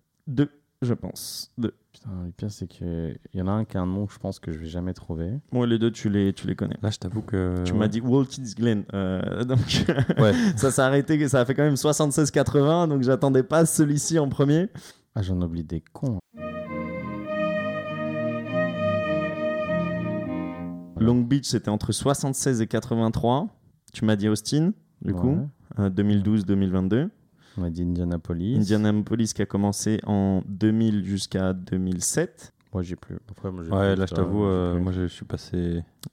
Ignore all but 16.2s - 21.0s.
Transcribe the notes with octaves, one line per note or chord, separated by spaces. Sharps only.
F2 D#3 A#3 D#5
F2 D#3 A#3 D#4 C5
C3 G#3 D#4
F2 F3 G#3 D#4 D#5
G#2 D#3 C4
G#2 D#3 A#3 D#4 D#5
A#2 A#3 D#4
A#2 F3 C4 D#5
G#2 F3 A#3 D#5
F2 D#3 G#3 D#4
G#2 F3 A#3 D#5
F2 C3 F3 G#3 D#4
A#2 G#3 D#4
F2 F3 C4 D#4